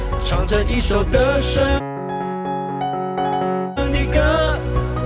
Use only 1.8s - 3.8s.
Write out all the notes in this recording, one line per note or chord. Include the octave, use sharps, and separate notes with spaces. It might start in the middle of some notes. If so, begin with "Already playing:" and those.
Already playing: C#3
F#3
G#5
F#3
C#3 G#5
C#3
F#5
F#3
C#3 F#5
G#5
F#5
F#3